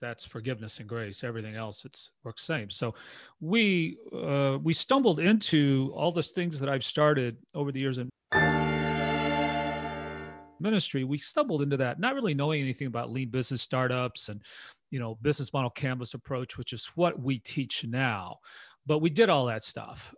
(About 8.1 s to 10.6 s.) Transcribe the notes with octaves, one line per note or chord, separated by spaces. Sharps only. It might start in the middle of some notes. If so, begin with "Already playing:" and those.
D#2 D4 A4 F5 A6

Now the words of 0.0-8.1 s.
that's forgiveness and grace. Everything else it's works the same. So we uh, we stumbled into all those things that I've started over the years in